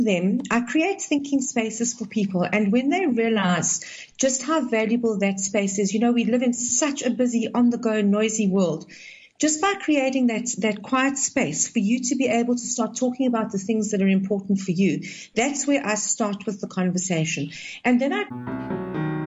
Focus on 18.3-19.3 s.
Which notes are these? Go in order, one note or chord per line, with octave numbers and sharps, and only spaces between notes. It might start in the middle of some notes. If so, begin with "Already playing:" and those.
Already playing: B2
C2
F#3
D#3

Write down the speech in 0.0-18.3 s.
them. I create thinking spaces for people. And when they realize just how valuable that space is, you know, we live in such a busy, on the go, noisy world. Just by creating that, that quiet space for you to be able to start talking about the things that are important for you, that's where I start with the conversation. And then I